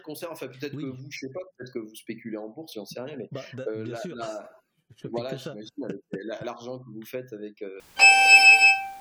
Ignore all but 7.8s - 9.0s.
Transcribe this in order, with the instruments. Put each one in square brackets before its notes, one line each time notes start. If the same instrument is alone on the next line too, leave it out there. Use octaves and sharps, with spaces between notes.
[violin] G5 E7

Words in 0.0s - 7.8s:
concerné, enfin peut-être que vous, je sais pas, peut-être que vous spéculez en bourse, j'en sais rien, mais bah, euh, bien sûr. voilà, j'imagine l'argent que vous faites avec,